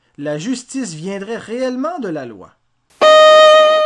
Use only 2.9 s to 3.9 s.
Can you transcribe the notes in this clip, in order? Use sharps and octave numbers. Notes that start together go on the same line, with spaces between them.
D#5